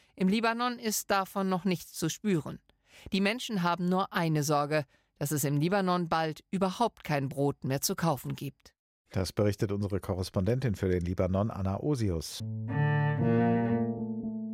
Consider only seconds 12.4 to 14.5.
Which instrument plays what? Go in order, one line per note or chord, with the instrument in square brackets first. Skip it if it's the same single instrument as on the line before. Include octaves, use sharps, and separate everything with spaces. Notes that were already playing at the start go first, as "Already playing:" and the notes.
Already playing: [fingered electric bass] A2
[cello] D3
[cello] A#2 [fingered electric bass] E3
[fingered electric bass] F3
G3
A3
A3
A3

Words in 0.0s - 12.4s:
im Libanon ist davon noch nichts zu spüren. Die Menschen haben nur eine Sorge, dass es im Libanon bald überhaupt kein Brot mehr zu kaufen gibt. Das berichtet unsere Korrespondentin für den Libanon, Anna Osius.